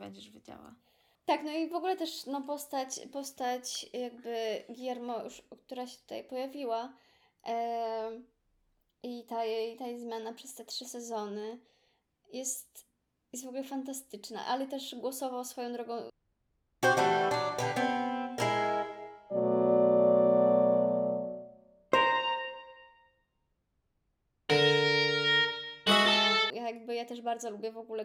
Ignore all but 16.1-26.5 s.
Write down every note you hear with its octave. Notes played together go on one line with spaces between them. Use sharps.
F#4 G4 C5
E3 G3 A3 F#4
F#3 D4
D3 G4 B4
B3 C4
G#3 E4 A#4
B2 F#3 A3 D5
C5 A#5
D3 A#4
G#3 F#4 G#4 E5
A4 A5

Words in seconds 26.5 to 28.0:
ja jakby ja też bardzo lubię w ogóle